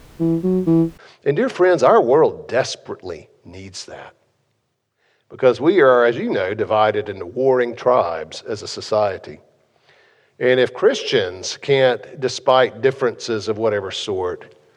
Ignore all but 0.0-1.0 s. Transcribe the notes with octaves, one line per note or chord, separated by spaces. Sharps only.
E3
F#3
E3